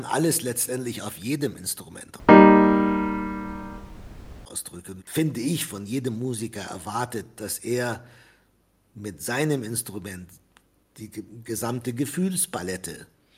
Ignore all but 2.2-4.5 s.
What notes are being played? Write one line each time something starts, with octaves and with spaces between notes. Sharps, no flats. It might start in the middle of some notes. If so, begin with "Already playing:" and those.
G3 A#3 D#4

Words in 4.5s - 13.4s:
ausdrücken. Finde ich von jedem Musiker erwartet, dass er mit seinem Instrument die gesamte Gefühlspalette